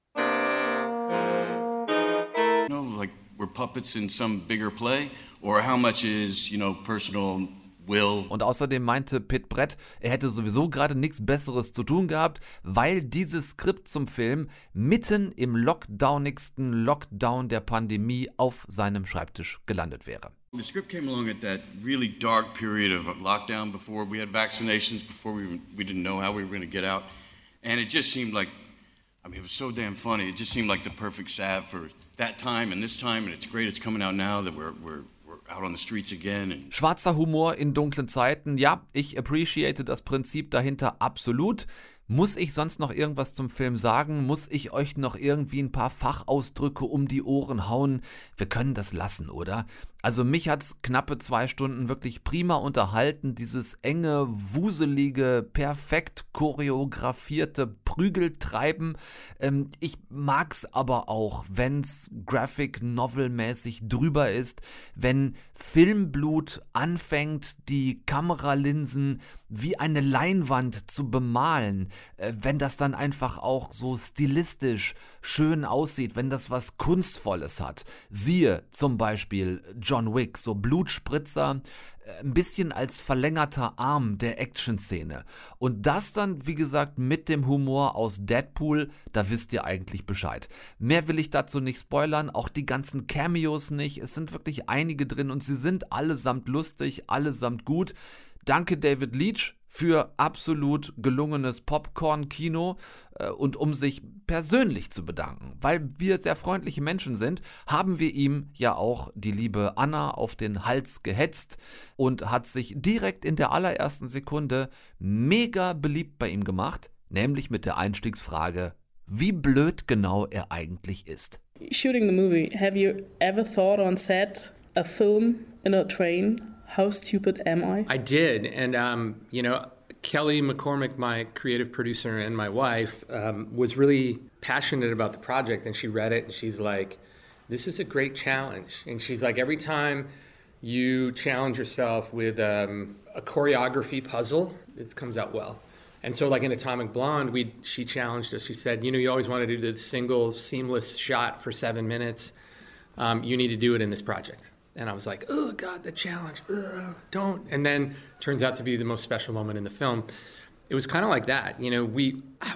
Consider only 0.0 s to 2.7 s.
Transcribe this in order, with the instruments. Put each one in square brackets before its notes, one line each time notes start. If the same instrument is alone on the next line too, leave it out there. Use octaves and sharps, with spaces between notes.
[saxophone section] C3 B3 D4 [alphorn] A#3
[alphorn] A#3
[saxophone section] G#2 E3 F3
[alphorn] A#3
[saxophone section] E3 F3 D#4 [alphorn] G#4
[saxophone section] A3 E4 [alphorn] A#4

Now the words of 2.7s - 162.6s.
know, like we're puppets in some bigger play, or how much is, you know, personal will. Und außerdem meinte Pitt Brett, er hätte sowieso gerade nichts Besseres zu tun gehabt, weil dieses Skript zum Film mitten im lockdownigsten Lockdown der Pandemie auf seinem Schreibtisch gelandet wäre. The script came along at that really dark period of lockdown before we had vaccinations, before we, we didn't know how we were going to get out. And it just seemed like, I mean, it was so damn funny. It just seemed like the perfect salve for that time and this time. And it's great it's coming out now that we're, we're, Schwarzer Humor in dunklen Zeiten, ja, ich appreciate das Prinzip dahinter absolut. Muss ich sonst noch irgendwas zum Film sagen? Muss ich euch noch irgendwie ein paar Fachausdrücke um die Ohren hauen? Wir können das lassen, oder? Also mich hat's knappe zwei Stunden wirklich prima unterhalten. Dieses enge, wuselige, perfekt choreografierte Prügeltreiben. Ähm, ich mag's aber auch, wenn's Graphic Novel mäßig drüber ist, wenn Filmblut anfängt, die Kameralinsen wie eine Leinwand zu bemalen, äh, wenn das dann einfach auch so stilistisch schön aussieht, wenn das was Kunstvolles hat. Siehe zum Beispiel John John Wick, so Blutspritzer, äh, ein bisschen als verlängerter Arm der Action-Szene. Und das dann, wie gesagt, mit dem Humor aus Deadpool, da wisst ihr eigentlich Bescheid. Mehr will ich dazu nicht spoilern, auch die ganzen Cameos nicht. Es sind wirklich einige drin und sie sind allesamt lustig, allesamt gut. Danke David Leach für absolut gelungenes Popcorn-Kino äh, und um sich persönlich zu bedanken, weil wir sehr freundliche Menschen sind, haben wir ihm ja auch die liebe Anna auf den Hals gehetzt und hat sich direkt in der allerersten Sekunde mega beliebt bei ihm gemacht, nämlich mit der Einstiegsfrage, wie blöd genau er eigentlich ist. Shooting the movie, have you ever thought on set a film in a train How Stupid Am I? I did. And, um, you know, Kelly McCormick, my creative producer and my wife, um, was really passionate about the project. And she read it and she's like, this is a great challenge. And she's like, every time you challenge yourself with um, a choreography puzzle, it comes out well. And so, like in Atomic Blonde, we she challenged us. She said, "You know, you always want to do the single seamless shot for seven minutes. Um, you need to do it in this project." And I was like, oh, God, the challenge. Ugh, don't. And then turns out to be the most special moment in the film. It was kind of like that. You know, we, I